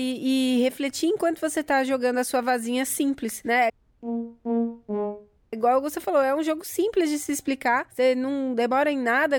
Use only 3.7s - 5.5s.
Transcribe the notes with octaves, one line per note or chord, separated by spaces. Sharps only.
A#3
A#3
G#3